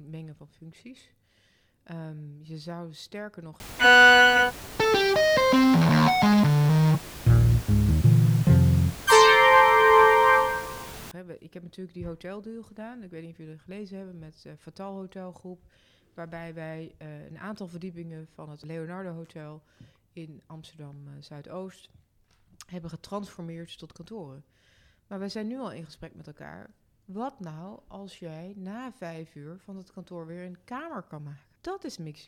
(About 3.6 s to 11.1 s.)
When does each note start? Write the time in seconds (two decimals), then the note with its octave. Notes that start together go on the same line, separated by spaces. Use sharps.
3.80 B3 F#6
4.80 A4
4.94 G4
5.16 D#5
5.37 C5
5.53 C4
5.74 E2
5.89 D#2
6.08 F#5
6.23 G#3
6.44 D3
6.70 D#3
7.26 A#1 D#2 A#2
7.68 C#2 G#2
7.88 D#2
8.04 A#2 D3 E3
8.47 F2 C3 D#3 F3
9.07 A4 C5 A#5 C6 D6 G6